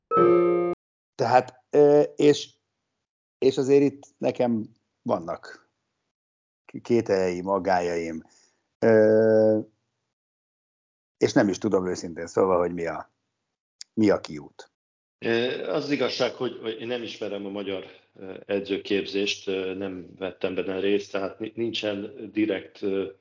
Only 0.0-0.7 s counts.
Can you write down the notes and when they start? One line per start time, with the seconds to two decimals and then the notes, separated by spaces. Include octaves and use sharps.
0.11 A#4
0.17 F3 G#4 C#5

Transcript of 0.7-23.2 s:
Tehát, és, és azért itt nekem vannak kételjeim, magájaim, és nem is tudom őszintén szóval, hogy mi a, mi a kiút. Az igazság, hogy én nem ismerem a magyar edzőképzést, nem vettem benne részt, tehát nincsen direkt